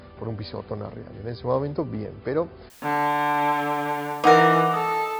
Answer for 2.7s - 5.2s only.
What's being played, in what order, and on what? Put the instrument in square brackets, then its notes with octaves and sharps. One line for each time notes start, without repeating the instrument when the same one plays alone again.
[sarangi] D3
[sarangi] E3 [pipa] D#4 A#4 [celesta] F#5 D6
[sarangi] A4 [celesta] D#6